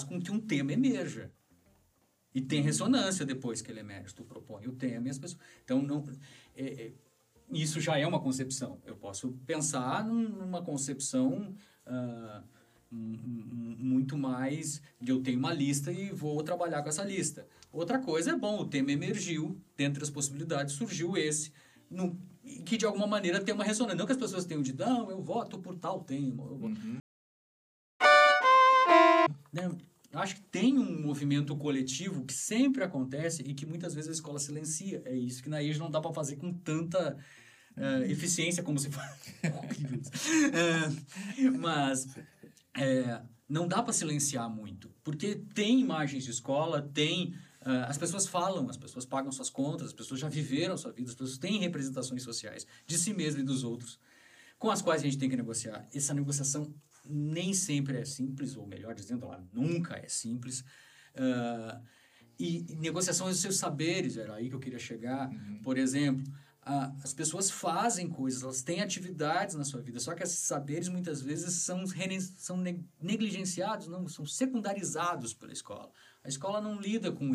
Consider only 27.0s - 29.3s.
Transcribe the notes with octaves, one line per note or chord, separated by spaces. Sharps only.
D5 F#5
C5
E4 F4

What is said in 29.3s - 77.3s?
né? Acho que tem um movimento coletivo que sempre acontece e que muitas vezes a escola silencia. É isso que na EJA não dá para fazer com tanta eh, eficiência como se faz. Horrível isso. Eh, mas é, não dá para silenciar muito, porque tem imagens de escola, tem ah, as pessoas falam, as pessoas pagam suas contas, as pessoas já viveram sua vida, as pessoas têm representações sociais de si mesmo e dos outros, com as quais a gente tem que negociar. Essa negociação nem sempre é simples, ou melhor dizendo, ela nunca é simples. Ah, e, e negociação dos seus saberes, era aí que eu queria chegar. Por exemplo, a- as pessoas fazem coisas, elas têm atividades na sua vida, só que esses saberes muitas vezes são, são ne- negligenciados, não, são secundarizados pela escola. A escola não lida com